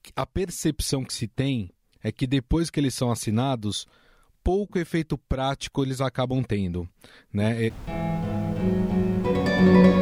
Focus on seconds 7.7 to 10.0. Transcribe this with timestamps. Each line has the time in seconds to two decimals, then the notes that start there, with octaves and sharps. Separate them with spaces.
7.87 G#2 E3
8.23 G#2 E3
8.56 G#2 F#3
8.90 G#2 F#3
9.24 F#2 D3 F#3 B4
9.35 C#5
9.46 D5
9.58 F#2 D3 F#3
9.66 C#5
9.74 B4
9.84 C#5